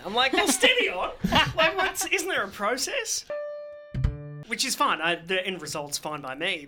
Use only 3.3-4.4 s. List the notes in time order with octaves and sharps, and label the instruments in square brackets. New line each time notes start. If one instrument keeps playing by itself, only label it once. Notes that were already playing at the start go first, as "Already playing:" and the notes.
Already playing: [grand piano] D5
[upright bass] C3
D3